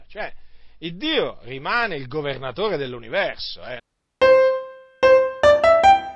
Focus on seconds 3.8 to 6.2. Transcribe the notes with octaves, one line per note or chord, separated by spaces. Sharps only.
C5
C5
D5
E5
G5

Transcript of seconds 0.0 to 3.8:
Cioè, il Dio rimane il governatore dell'universo, eh?